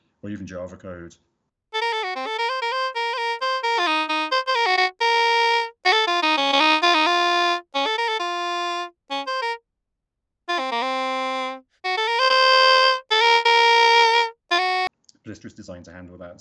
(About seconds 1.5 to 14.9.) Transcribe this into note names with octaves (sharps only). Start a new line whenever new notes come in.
A4
A#4
A4
F#4
C4
A4
A#4
C5
A#4
C5
A#4
C5
A#4
C5
A#4
F4
D#4
D#4
C5
C5
A#4
F#4
F#4
A#4
F#4
A4
F4
D#4
C#4
C#4
D#4
F4
D#4
F4
C#4
A4
A#4
A4
F4
C#4
C5
A#4
F4
C4
A#3
C4
F#4
A4
A#4
C5
C5
A4
A#4
A#4
F4
F#4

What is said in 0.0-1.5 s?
or even Java code,